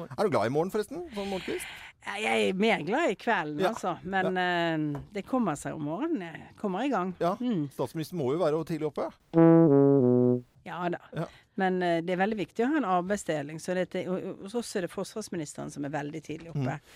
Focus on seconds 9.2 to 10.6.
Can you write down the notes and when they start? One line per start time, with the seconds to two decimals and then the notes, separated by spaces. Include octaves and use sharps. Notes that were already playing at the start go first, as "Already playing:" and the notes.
9.36 E3
9.68 C#3
10.00 B2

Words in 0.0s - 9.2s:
Er du glad i morgen, forresten? Sånn morgenkvist? Ja, Jeg er mer glad i kvelden, Ja. altså. Men eh, det kommer seg om morgenen. Jeg kommer i gang. Ja. Statsministeren må jo være tidlig oppe.